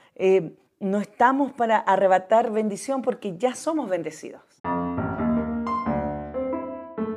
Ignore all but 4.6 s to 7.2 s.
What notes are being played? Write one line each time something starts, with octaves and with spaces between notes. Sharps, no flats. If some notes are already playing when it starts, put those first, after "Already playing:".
F2
A1
D#2
A#3
C6
D2
C4
E4
A3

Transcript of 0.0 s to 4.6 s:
Eh, no estamos para arrebatar bendición porque ya somos bendecidos.